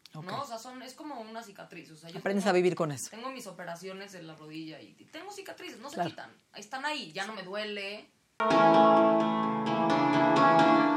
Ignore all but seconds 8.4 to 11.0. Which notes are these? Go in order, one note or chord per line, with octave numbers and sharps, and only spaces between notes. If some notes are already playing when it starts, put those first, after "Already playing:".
Already playing: A3 A#4
E3 C#4
A3
E3
A3
C#3
E3 A#3
C#3 D4
E3 A#3
E3 C#4
A#3 D4